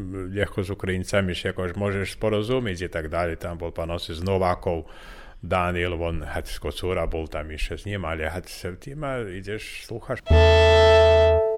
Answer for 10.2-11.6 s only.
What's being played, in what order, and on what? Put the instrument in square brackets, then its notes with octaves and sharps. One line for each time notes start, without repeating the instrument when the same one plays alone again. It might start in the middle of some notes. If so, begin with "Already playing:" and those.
[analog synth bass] E2 [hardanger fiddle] A4 E5